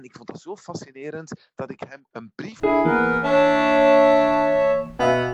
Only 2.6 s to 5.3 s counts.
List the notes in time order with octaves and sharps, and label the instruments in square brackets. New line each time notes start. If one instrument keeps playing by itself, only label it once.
[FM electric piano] D4 [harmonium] E4 [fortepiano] G#4
[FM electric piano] E3 A#3 [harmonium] B3 A#4 B4
[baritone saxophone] D4 [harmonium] C#5 E5 A5
[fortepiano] B2 [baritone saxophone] B3 [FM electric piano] E5 F5 G#5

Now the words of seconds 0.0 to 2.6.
ik vond dat zo fascinerend dat ik hem een brief